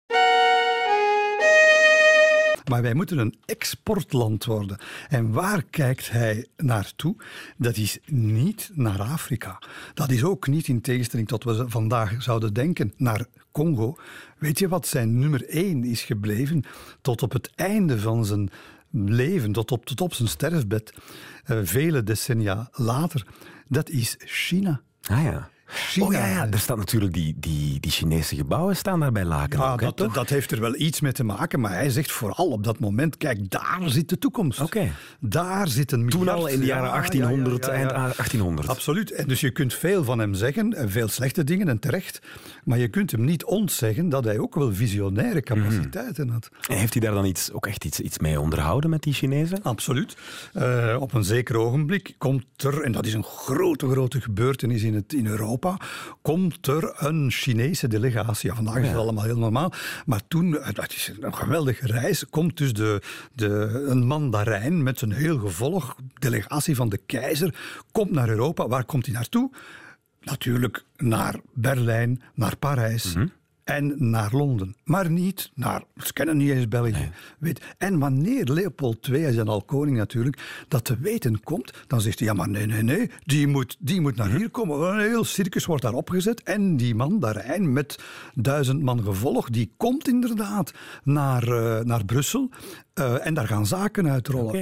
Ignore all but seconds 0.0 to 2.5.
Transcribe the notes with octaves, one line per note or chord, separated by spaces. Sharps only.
A#4 F#5
G#4
D#5